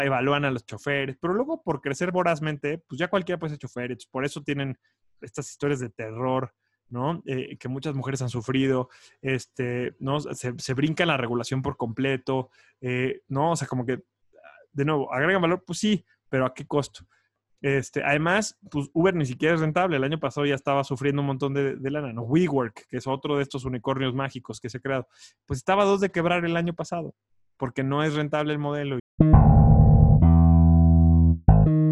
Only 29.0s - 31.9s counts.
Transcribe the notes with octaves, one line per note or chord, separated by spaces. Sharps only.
D#3
D#1 G#1 D2
E2
G#1
D#3